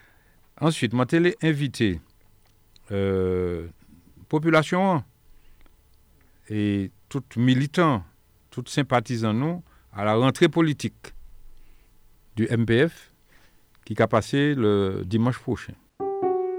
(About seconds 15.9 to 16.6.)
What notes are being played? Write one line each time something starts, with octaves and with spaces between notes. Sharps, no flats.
G4
F#4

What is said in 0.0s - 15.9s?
Ensuite, je te l'ai invité euh, population et tout militant, tout sympathisant nous à la rentrée politique du MPF qui a passé le dimanche prochain,